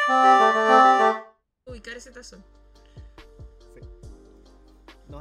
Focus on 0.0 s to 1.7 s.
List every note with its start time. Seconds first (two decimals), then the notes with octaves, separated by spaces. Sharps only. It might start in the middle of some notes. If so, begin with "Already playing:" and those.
Already playing: D5
0.09 C4
0.24 G4
0.39 A3
0.54 A3
0.69 C4
0.84 G4
0.99 A3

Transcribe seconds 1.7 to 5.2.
ubicar ese tazón. Sí. Nos